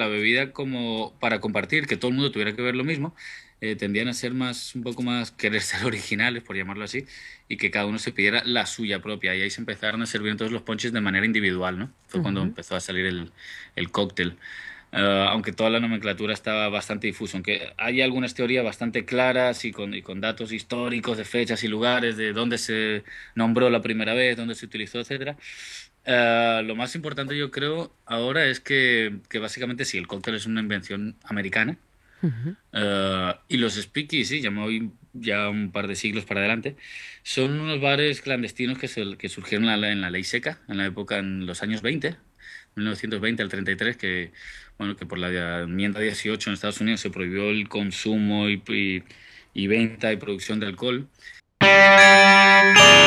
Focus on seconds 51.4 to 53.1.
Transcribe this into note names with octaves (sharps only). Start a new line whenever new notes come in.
G3
G#6 A6 D7
G#4 D5 F7 G7